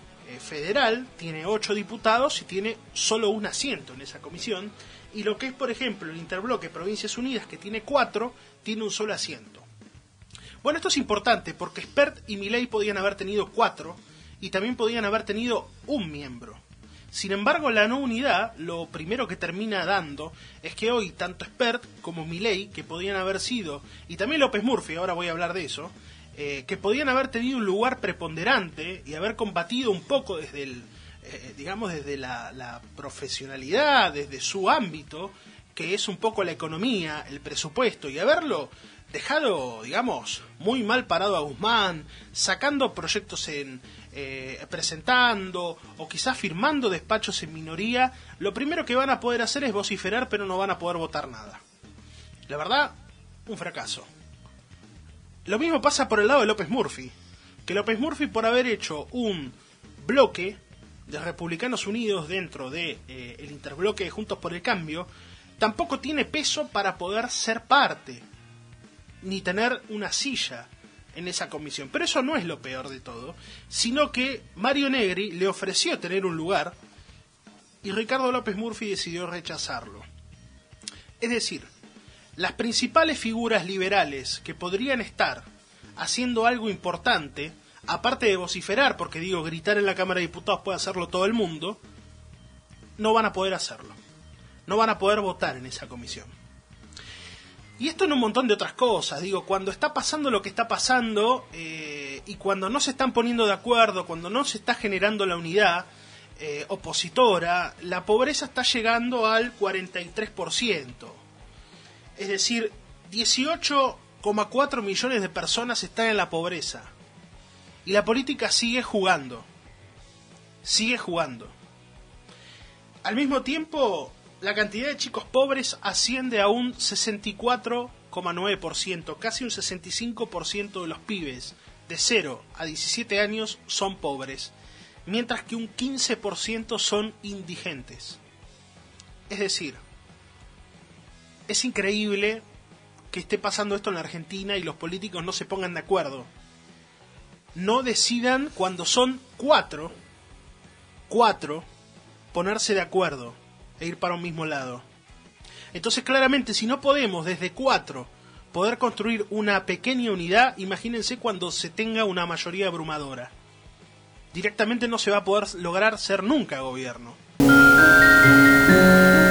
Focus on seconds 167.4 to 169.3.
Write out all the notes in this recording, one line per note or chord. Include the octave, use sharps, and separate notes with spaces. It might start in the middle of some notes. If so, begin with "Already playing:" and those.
Already playing: C#3 B3
F6
D#4 G6
A#6
C#3 C7
A#6
F#3 A6
D#4